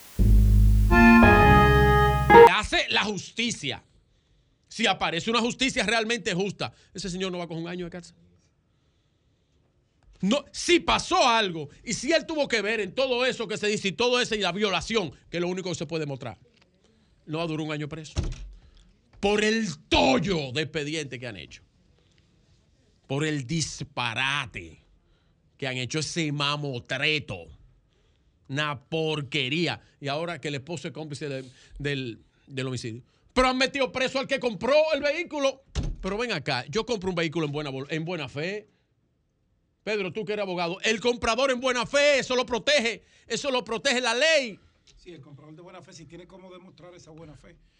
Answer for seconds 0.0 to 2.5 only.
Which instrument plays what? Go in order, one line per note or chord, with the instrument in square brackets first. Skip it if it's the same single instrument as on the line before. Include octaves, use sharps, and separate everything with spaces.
[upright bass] G#1
[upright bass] D#3 A#3 [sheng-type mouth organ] F4 A5
[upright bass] G2 [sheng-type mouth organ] G#4 D#5 [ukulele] G#5
[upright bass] C2 D3
[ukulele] G#4 A#4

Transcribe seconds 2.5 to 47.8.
hace la justicia, si aparece una justicia realmente justa, ese señor no va con un año de cárcel. No, si pasó algo y si él tuvo que ver en todo eso que se dice y todo eso y la violación, que es lo único que se puede mostrar, no va a durar un año preso. Por el tollo de expediente que han hecho. Por el disparate que han hecho ese mamotreto una porquería. Y ahora que el esposo es cómplice del, homicidio. Pero han metido preso al que compró el vehículo. Pero ven acá, yo compro un vehículo en buena, en buena fe. Pedro, tú que eres abogado, el comprador en buena fe, eso lo protege, eso lo protege la ley. Sí, el comprador de buena fe, si tiene cómo demostrar esa buena fe.